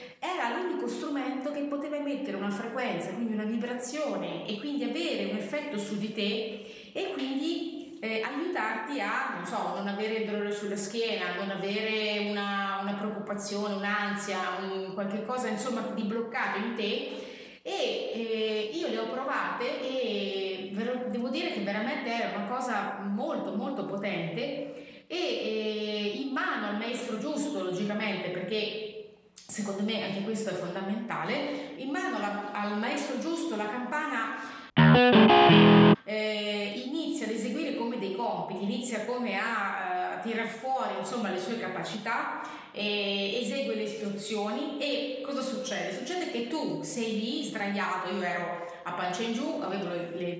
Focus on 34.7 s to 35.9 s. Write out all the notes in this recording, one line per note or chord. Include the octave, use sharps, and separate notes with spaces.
D#2
B3
G3 A3
F4 G#4
E3 G#3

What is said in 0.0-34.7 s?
era l'unico strumento che poteva emettere una frequenza, quindi una vibrazione e quindi avere un effetto su di te e quindi eh, aiutarti a, non so, non avere dolore sulla schiena, non avere una, una preoccupazione, un'ansia, un, qualche cosa insomma di bloccato in te. E eh, io le ho provate e devo dire che veramente era una cosa molto molto potente. E eh, in mano al maestro giusto logicamente perché secondo me anche questo è fondamentale in mano la, al maestro giusto la campana